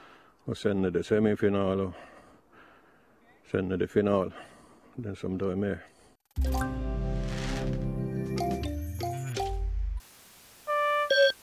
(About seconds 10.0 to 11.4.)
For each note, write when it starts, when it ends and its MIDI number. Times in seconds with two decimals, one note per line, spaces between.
10.69 11.05 74
11.11 11.30 73
11.11 11.28 91